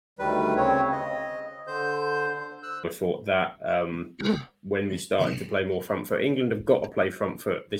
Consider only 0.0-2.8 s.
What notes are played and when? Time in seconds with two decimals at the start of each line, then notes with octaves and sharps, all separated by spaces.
0.19 D2 D#3 G3 B4
0.57 C#3 C4 C#5
0.92 D#5
1.67 D3 C5 G6
2.63 E6 F#6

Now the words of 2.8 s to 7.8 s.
I thought that um, when we started to play more front foot, England have got to play front foot. They're